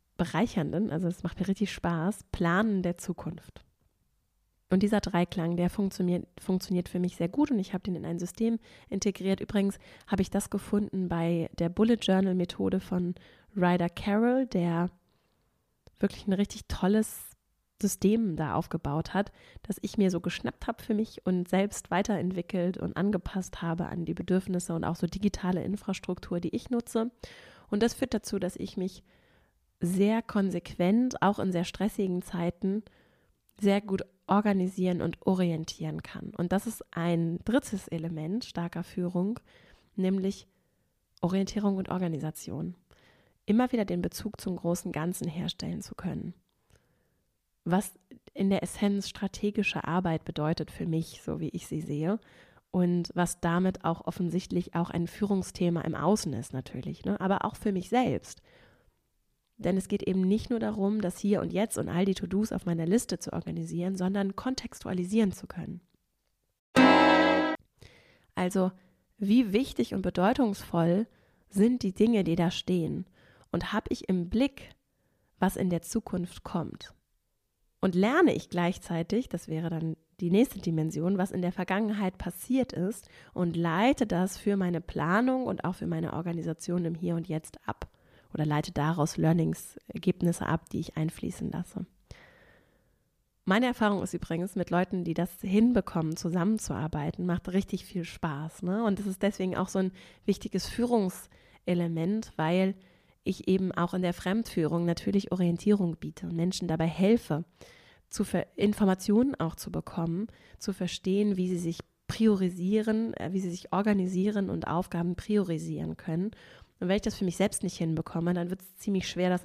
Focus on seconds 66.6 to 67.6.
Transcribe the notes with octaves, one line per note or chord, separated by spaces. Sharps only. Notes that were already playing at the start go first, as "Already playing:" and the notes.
F#2 C4 D#4 E4